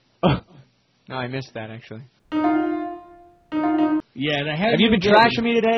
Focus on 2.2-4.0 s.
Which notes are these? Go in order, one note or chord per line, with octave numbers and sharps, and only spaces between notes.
D#4
F4
D#4
F4
D#4